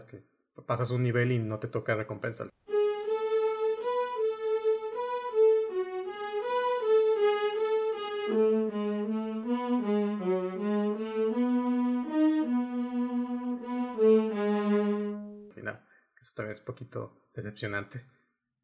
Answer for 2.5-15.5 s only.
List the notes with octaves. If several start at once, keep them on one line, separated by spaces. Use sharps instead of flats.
G#4
A4
B4
A4
B4
A4
F#4
G#4
B4
A4
G#4
A4
G#4
A3
G#3
A3
B3
G#3
F#3
G#3
A3
B3
D#4
B3
B3
A3
G#3